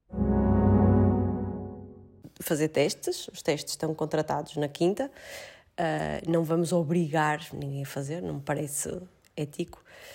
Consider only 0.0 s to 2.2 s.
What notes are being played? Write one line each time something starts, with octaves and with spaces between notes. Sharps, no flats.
F#1 C2 G2 F#3 G#3 B3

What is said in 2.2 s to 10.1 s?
fazer testes, os testes estão contratados na quinta. Uh, não vamos obrigar ninguém a fazer, não me parece ético.